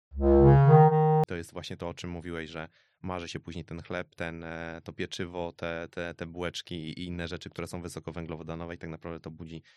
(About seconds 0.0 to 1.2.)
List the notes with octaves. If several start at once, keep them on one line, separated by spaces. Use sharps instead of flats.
C#2
C#3
D#3
D#3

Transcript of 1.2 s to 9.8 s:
to jest właśnie to, o czym mówiłeś, że marzy się później ten chleb, ten, e, to pieczywo, te, te, te bułeczki i inne rzeczy, które są wysokowęglowodanowe i tak naprawdę to budzi